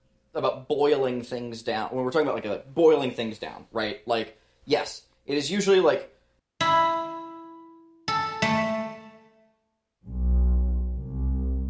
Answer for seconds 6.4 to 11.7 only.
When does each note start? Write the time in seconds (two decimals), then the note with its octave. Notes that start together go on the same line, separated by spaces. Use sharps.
6.61 E4
8.08 A4
8.42 A3
10.05 B1
10.95 C2